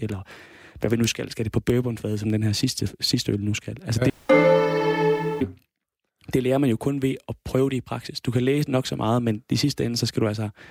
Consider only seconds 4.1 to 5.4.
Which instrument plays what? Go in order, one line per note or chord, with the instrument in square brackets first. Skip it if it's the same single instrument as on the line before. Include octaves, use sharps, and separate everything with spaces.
[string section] E3 A4 [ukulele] D4 [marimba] C5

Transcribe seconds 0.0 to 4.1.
Eller hvad vi nu skal? Skal det på bourbonfad, som den her sidste, sidste øl nu skal? Altså, ja.